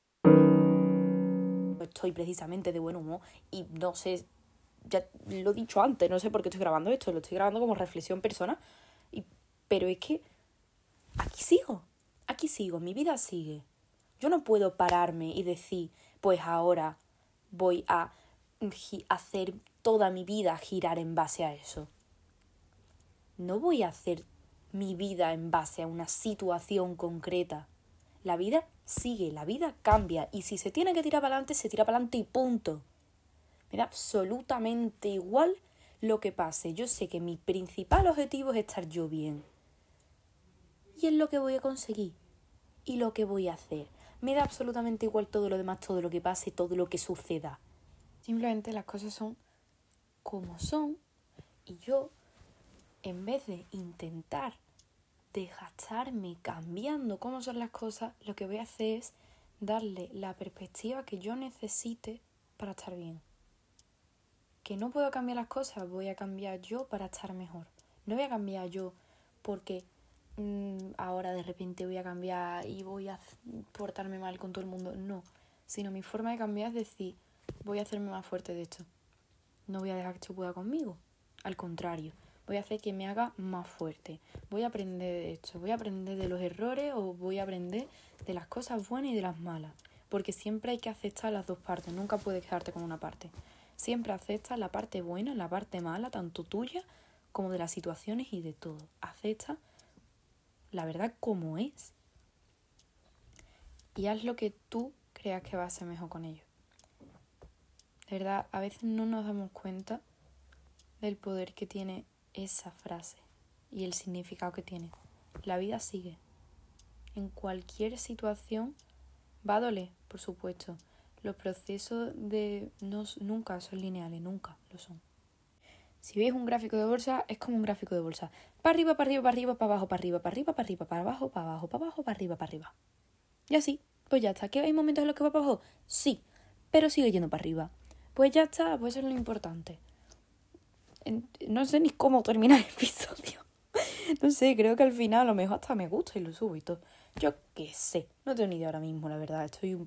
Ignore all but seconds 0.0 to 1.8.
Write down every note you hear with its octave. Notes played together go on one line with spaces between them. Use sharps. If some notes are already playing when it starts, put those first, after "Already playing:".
D#3 F#3 C#4 B4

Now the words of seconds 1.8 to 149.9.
estoy precisamente de buen humor y no sé ya lo he dicho antes, no sé por qué estoy grabando esto, lo estoy grabando como reflexión persona, y, pero es que aquí sigo, aquí sigo, mi vida sigue. Yo no puedo pararme y decir, pues ahora voy a hacer toda mi vida girar en base a eso. No voy a hacer mi vida en base a una situación concreta. La vida sigue, la vida cambia y si se tiene que tirar para adelante, se tira para adelante y punto. Me da absolutamente igual lo que pase. Yo sé que mi principal objetivo es estar yo bien. Y es lo que voy a conseguir. Y lo que voy a hacer. Me da absolutamente igual todo lo demás, todo lo que pase, todo lo que suceda. Simplemente las cosas son como son. Y yo, en vez de intentar desgastarme cambiando cómo son las cosas, lo que voy a hacer es darle la perspectiva que yo necesite para estar bien que no puedo cambiar las cosas, voy a cambiar yo para estar mejor. No voy a cambiar yo porque mm, ahora de repente voy a cambiar y voy a portarme mal con todo el mundo. No, sino mi forma de cambiar es decir, voy a hacerme más fuerte de esto. No voy a dejar que esto pueda conmigo. Al contrario, voy a hacer que me haga más fuerte. Voy a aprender de esto, voy a aprender de los errores o voy a aprender de las cosas buenas y de las malas. Porque siempre hay que aceptar las dos partes, nunca puedes quedarte con una parte. Siempre acepta la parte buena, la parte mala, tanto tuya como de las situaciones y de todo. Acepta la verdad como es. Y haz lo que tú creas que va a ser mejor con ello. De verdad, a veces no nos damos cuenta del poder que tiene esa frase y el significado que tiene. La vida sigue. En cualquier situación va a doler, por supuesto, los procesos de no, nunca son lineales, nunca lo son. Si veis un gráfico de bolsa, es como un gráfico de bolsa. Para arriba, para arriba, para arriba, para abajo, para arriba, para arriba, para arriba, para abajo, para abajo, para abajo, para arriba, para arriba. Y así, Pues ya está. ¿Que hay momentos en los que va para abajo? Sí, pero sigue yendo para arriba. Pues ya está, pues eso es lo importante. No sé ni cómo terminar el episodio. No sé, creo que al final a lo mejor hasta me gusta y lo subo y todo. Yo qué sé, no tengo ni idea ahora mismo, la verdad. Estoy un